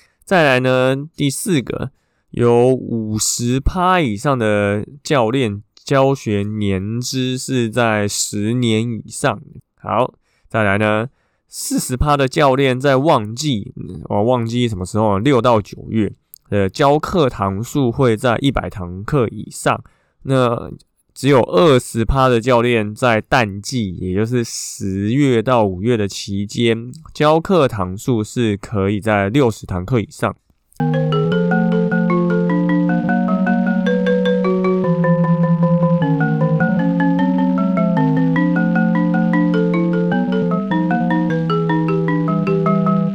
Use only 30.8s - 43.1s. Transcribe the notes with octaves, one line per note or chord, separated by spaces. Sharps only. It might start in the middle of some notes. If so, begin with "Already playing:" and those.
Already playing: D#3 B3
C5
G#4
E3
F3 A4
A3
A4
F3 A3
F4
A4
D4
D4
A#3
F3
F#3 A#3
G3
A#3
A3
B4
B4
B4
F#4
F#4
E3 F3
E3
E3
E3
E3
E3
D#3 C#4
A3
E3
F3 A3
F#3
F3 C#4
C#4
F#3 C4
C4
G#3
F3 G#3
D#3 C4
E3 C4
F3 D4
A3
A3
D4
A3
D4
A4
E4
A4
F#3 B3
F#3 A4
F3
G3
F3 D#4
A#3
F3
D#4
E3 B4
G#4
D#4
G4
D4
G3
E3 G4
G3
G3